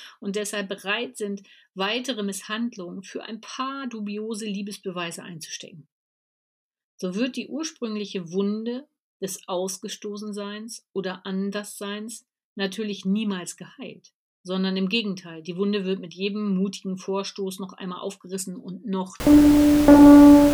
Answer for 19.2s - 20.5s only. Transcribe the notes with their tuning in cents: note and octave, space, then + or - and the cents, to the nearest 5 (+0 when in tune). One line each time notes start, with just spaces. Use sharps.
D4 +0
D4 -30